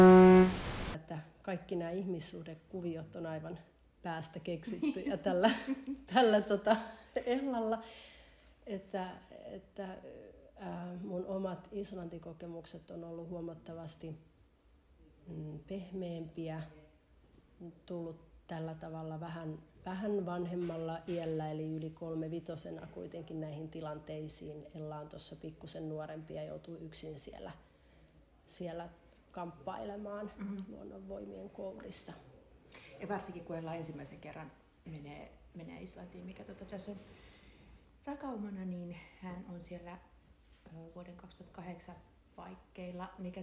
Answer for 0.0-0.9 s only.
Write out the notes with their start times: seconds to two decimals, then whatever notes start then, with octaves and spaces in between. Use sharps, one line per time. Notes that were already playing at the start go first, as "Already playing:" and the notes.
Already playing: F#3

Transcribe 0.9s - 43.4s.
että kaikki nämä ihmissuhdekuviot on aivan päästä keksittyjä tällä, tällä tota, Ellalla että, että mun omat islantikokemukset on ollut huomattavasti mm, pehmeämpiä, tullut tällä tavalla vähän, vähän vanhemmalla iällä, eli yli kolme vitosena kuitenkin näihin tilanteisiin. Ella on tuossa pikkusen nuorempi ja joutuu yksin siellä, siellä kamppailemaan mm-hmm. luonnonvoimien kourissa. Ja varsinkin kun Ella ensimmäisen kerran menee, menee Islantiin, mikä tuota tässä on takaumana, niin hän on siellä vuoden 2008 paikkeilla, mikä